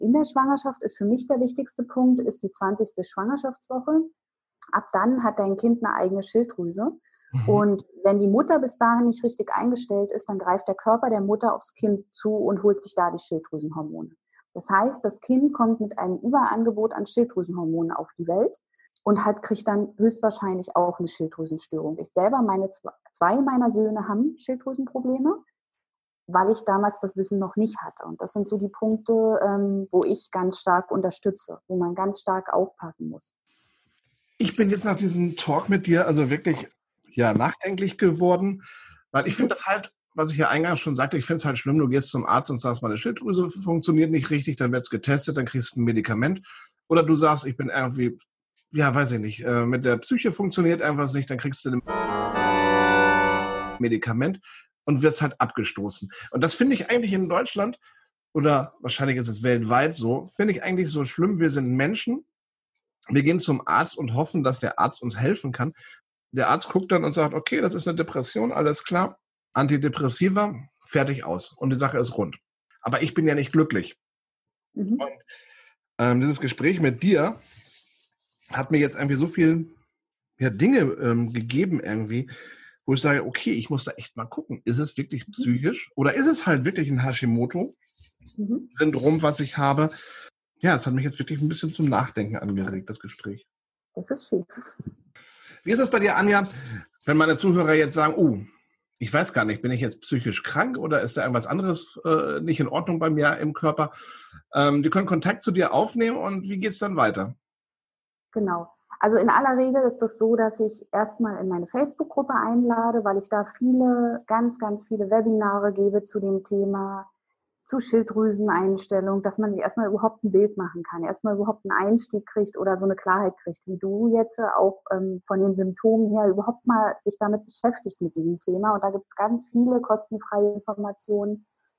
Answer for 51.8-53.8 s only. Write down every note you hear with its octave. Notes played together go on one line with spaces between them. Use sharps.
F#3 G#3 E4 A4 A#4 D#5
G#2 G#3 A#3 G#4
G2 F#3 B4 D5 F#5 A5